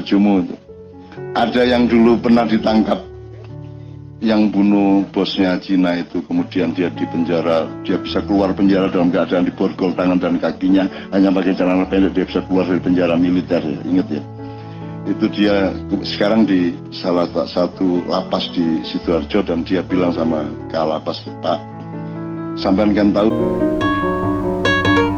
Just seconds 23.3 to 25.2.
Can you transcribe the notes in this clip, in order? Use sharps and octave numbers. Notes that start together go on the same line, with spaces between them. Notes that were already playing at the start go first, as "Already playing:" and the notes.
Already playing: A#2 A#3 D#4 C5
F#3
D#4
G2 C#5
F#3
G2
F#3
G2 C#5
G2 C#5
A#4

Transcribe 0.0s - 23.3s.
bojomu ada yang dulu pernah ditangkap yang bunuh bosnya Cina itu kemudian dia di penjara dia bisa keluar penjara dalam keadaan diborgol tangan dan kakinya hanya pakai celana pendek dia bisa keluar dari penjara militer ya ingat ya. Itu dia sekarang di salah satu lapas di Sidoarjo dan dia bilang sama kalapas Pak sampai kan tahu